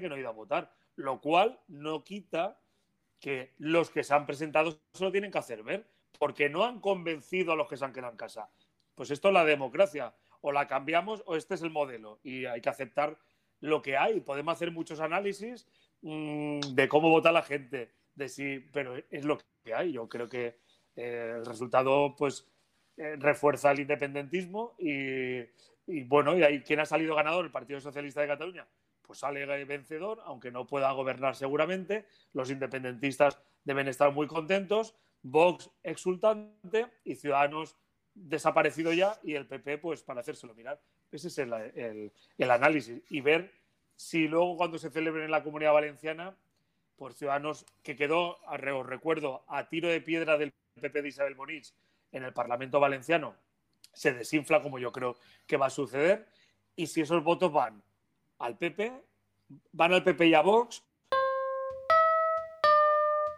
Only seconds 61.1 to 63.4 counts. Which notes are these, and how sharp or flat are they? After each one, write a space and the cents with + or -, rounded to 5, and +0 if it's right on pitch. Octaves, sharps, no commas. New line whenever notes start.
C5 +30
E5 -30
D5 +40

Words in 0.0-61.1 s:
que no ha ido a votar lo cual no quita que los que se han presentado se lo tienen que hacer ver porque no han convencido a los que se han quedado en casa pues esto es la democracia o la cambiamos o este es el modelo y hay que aceptar lo que hay podemos hacer muchos análisis mm, de cómo vota la gente, de si, pero es lo que hay. Yo creo que eh, el resultado, pues, eh, refuerza el independentismo y, y, bueno, y ahí quién ha salido ganador, el Partido Socialista de Cataluña, pues sale vencedor, aunque no pueda gobernar seguramente. Los independentistas deben estar muy contentos. Vox exultante y Ciudadanos desaparecido ya y el PP, pues, para hacérselo mirar. Ese es el, el- análisis y ver si luego cuando se celebre en la Comunidad Valenciana, por Ciudadanos, que quedó, os recuerdo, a tiro de piedra del PP de Isabel Monich en el Parlamento Valenciano, se desinfla como yo creo que va a suceder, y si esos votos van al PP, van al PP y a Vox,